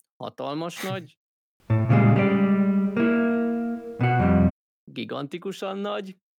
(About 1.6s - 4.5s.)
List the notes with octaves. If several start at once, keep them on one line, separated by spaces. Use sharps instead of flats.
A2
A#2 C#3 F3 G3 G#3
G3 G#3 D5
A#3 E4
B2 F#4
F2 G3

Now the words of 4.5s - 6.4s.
gigantikusan nagy,